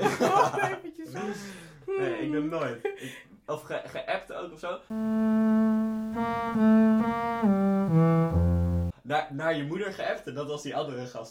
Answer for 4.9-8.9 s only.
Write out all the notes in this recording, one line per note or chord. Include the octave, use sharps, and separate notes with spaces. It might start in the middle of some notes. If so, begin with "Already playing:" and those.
Already playing: A3
A#3
A3
A#3
G3
E3
F2